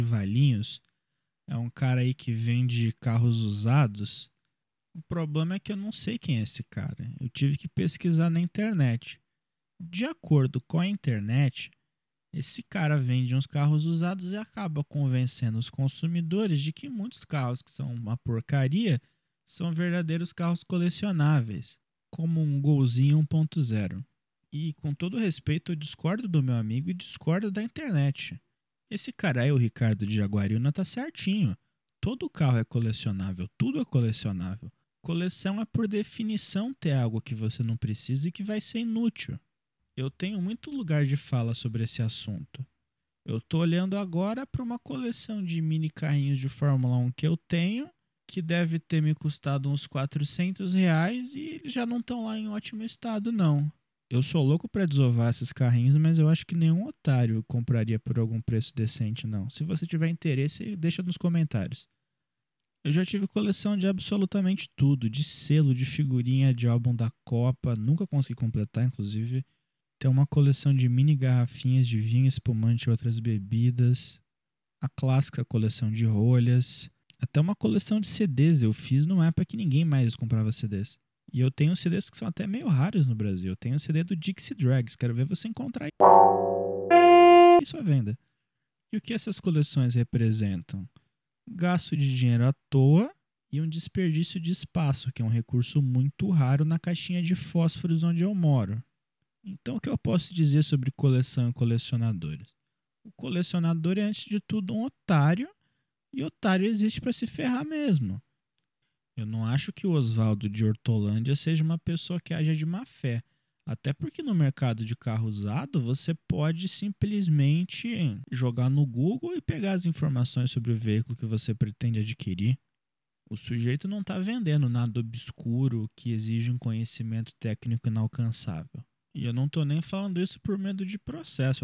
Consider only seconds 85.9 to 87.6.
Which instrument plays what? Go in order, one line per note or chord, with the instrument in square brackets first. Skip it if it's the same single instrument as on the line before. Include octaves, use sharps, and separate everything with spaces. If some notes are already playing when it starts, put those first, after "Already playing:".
[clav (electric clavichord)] G2 F#3
[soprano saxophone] F4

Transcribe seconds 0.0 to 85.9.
Valinhos. É um cara aí que vende carros usados. O problema é que eu não sei quem é esse cara. Eu tive que pesquisar na internet. De acordo com a internet, esse cara vende uns carros usados e acaba convencendo os consumidores de que muitos carros que são uma porcaria são verdadeiros carros colecionáveis, como um Golzinho 1.0. E com todo respeito, eu discordo do meu amigo e discordo da internet. Esse cara aí, o Ricardo de Jaguariúna, tá certinho. Todo carro é colecionável, tudo é colecionável. Coleção é por definição ter algo que você não precisa e que vai ser inútil eu tenho muito lugar de fala sobre esse assunto. Eu estou olhando agora para uma coleção de mini carrinhos de Fórmula 1 que eu tenho, que deve ter me custado uns 400 reais e eles já não estão lá em ótimo estado, não. Eu sou louco para desovar esses carrinhos, mas eu acho que nenhum otário compraria por algum preço decente, não. Se você tiver interesse, deixa nos comentários. Eu já tive coleção de absolutamente tudo, de selo, de figurinha, de álbum da Copa, nunca consegui completar, inclusive. Tem uma coleção de mini garrafinhas de vinho espumante e outras bebidas. A clássica coleção de rolhas. Até uma coleção de CDs eu fiz numa época que ninguém mais comprava CDs. E eu tenho CDs que são até meio raros no Brasil. Eu tenho o CD do Dixie Drags. Quero ver você encontrar